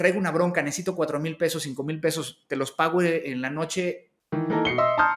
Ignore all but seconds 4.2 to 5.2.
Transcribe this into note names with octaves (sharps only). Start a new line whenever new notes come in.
D#3 E3
E3 A#3 D#4 A4 A#4
B2 C7 C#7 G7
D#5 E5 C6 E6
A5 A#5 C6 D#6 F6 G6